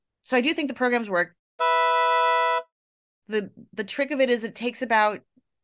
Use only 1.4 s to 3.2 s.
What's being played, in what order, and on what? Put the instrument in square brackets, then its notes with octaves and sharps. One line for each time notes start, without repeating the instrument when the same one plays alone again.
[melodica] B4 E5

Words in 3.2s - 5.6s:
The the trick of it is it takes about